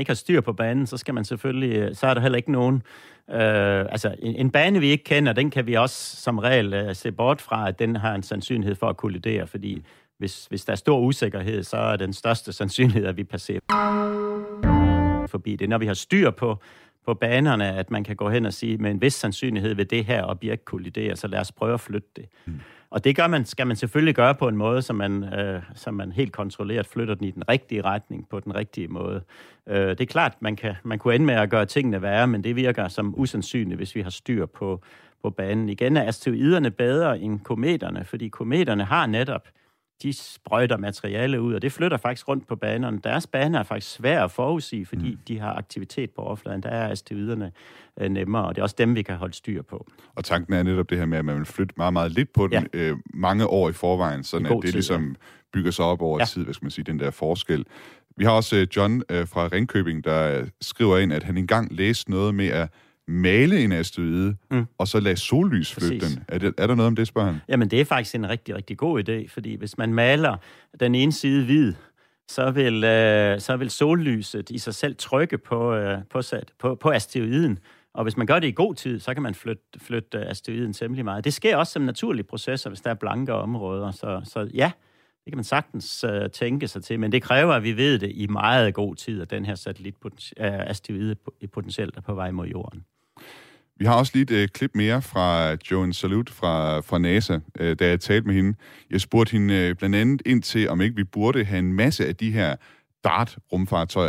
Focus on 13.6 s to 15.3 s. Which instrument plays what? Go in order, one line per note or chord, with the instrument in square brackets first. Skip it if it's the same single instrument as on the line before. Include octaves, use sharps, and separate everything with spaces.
[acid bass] G#3 [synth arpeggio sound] B5 D#6
[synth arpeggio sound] A1 [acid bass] F2 [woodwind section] D4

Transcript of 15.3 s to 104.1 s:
forbi det. Når vi har styr på, på banerne, at man kan gå hen og sige, med en vis sandsynlighed vil det her objekt kollidere, så lad os prøve at flytte det. Mm. Og det gør man, skal man selvfølgelig gøre på en måde, så man, øh, så man helt kontrolleret flytter den i den rigtige retning, på den rigtige måde. Øh, det er klart, man kan man kunne ende med at gøre tingene værre, men det virker som usandsynligt, hvis vi har styr på, på banen. Igen er asteroiderne bedre end kometerne, fordi kometerne har netop de sprøjter materiale ud, og det flytter faktisk rundt på banerne. Deres baner er faktisk svære at forudsige, fordi mm. de har aktivitet på overfladen. Der er asteroiderne øh, nemmere, og det er også dem, vi kan holde styr på. Og tanken er netop det her med, at man vil flytte meget, meget lidt på den ja. øh, mange år i forvejen, så at det tid, ligesom bygger sig op over ja. tid, hvad skal man sige, den der forskel. Vi har også øh, John øh, fra Ringkøbing, der skriver ind, at han engang læste noget med at male en asteroide, mm. og så lade sollys flytte den. Er, det, er der noget om det, spørger han? Jamen, det er faktisk en rigtig, rigtig god idé, fordi hvis man maler den ene side hvid, så vil, øh, så vil sollyset i sig selv trykke på, øh, på, på, på asteroiden. Og hvis man gør det i god tid, så kan man flytte, flytte asteroiden temmelig meget. Det sker også som naturlig proces, hvis der er blanke områder. Så, så ja, det kan man sagtens uh, tænke sig til, men det kræver, at vi ved det i meget god tid, at den her satellit uh, asteroide potentielt er på vej mod jorden. Vi har også lige et øh, klip mere fra Joan Salute fra, fra NASA, øh, da jeg talte med hende. Jeg spurgte hende øh, blandt andet ind til, om ikke vi burde have en masse af de her DART-rumfartøjer.